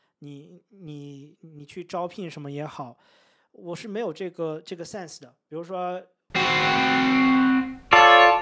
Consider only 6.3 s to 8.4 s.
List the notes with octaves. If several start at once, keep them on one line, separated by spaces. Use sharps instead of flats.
C4 F#4
F4 A4 C#5 D5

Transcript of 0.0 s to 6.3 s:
你你你去招聘什么也好，我是没有这个这个 sense 的。比如说